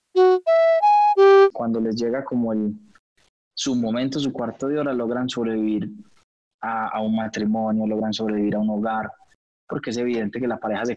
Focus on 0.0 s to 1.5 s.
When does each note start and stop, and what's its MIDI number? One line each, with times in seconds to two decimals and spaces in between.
0.15 0.34 66
0.47 0.81 76
0.82 1.12 80
1.16 1.44 67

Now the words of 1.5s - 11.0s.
cuando les llega como el, su momento, su cuarto de hora, logran sobrevivir a, un matrimonio, logran sobrevivir a un hogar, porque es evidente que la pareja se